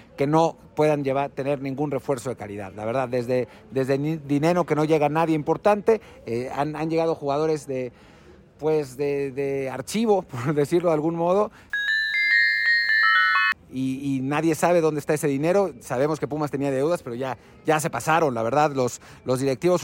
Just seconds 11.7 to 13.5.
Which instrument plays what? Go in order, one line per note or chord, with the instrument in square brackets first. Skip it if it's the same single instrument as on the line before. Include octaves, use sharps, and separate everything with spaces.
[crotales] G#6
A6
C7
A#6
A#6
A6
E6
F#6
C#6